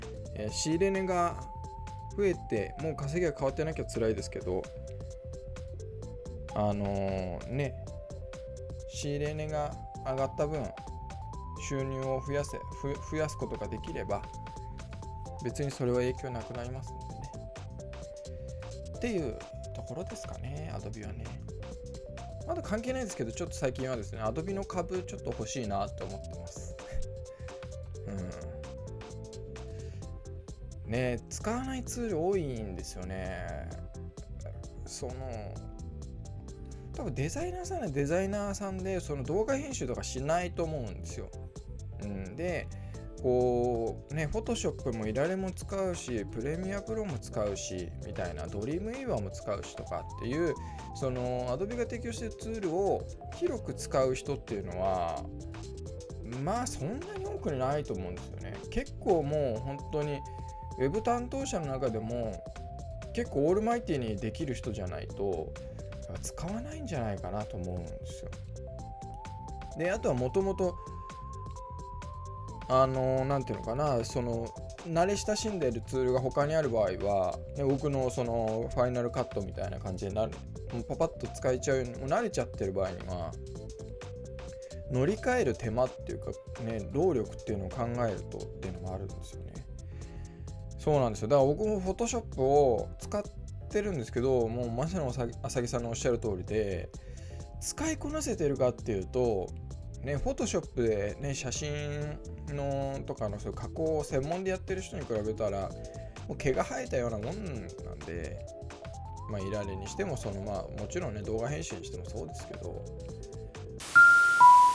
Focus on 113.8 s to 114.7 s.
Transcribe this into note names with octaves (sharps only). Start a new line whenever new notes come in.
F6
B5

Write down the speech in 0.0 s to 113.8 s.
えー、仕入れ値が増えてもう稼ぎが変わってなきゃ辛いですけどあのー、ね。仕入れ値が上がった分収入を増やせ増やすことができれば別にそれは影響なくなりますんでねっていう ところですかね、Adobe はね。まだ関係ないですけど、ちょっと最近はですね、Adobe の株ちょっと欲しいなと思ってます。うん。ね使わないツール多いんですよね。その、多分デザイナーさんはデザイナーさんでその動画編集とかしないと思うんですよ。うん、で、こうね、フォトショップもいられも使うし、プレミアプロも使うし、みたいな、ドリームイーバーも使うしとかっていう、その Adobe が提供してるツールを 広く使う人っていうのは、まあそんなに多くないと思うんですよね結構もう本当にウェブ担当者の中でも結構オールマイティにできる人じゃないと使わないんじゃないかなと思うんですよ。であとはもともとあの何ていうのかなその慣れ親しんでるツールが他にある場合は、ね、僕のそのファイナルカットみたいな感じになる。パパッと使えちゃうもう慣れちゃってる場合には乗り換える手間っていうかね労力っていうのを考えるとっていうのもあるんですよね。そうなんですよ。だから僕もフォトショップを使ってるんですけどもうまさに浅木さんのおっしゃる通りで使いこなせてるかっていうとね、フォトショップで、ね、写真のとかのそういう加工を専門でやってる人に比べたらもう毛が生えたようなもんなんで、まあ、いられにしてもその、まあ、もちろんね動画編集にしてもそうですけど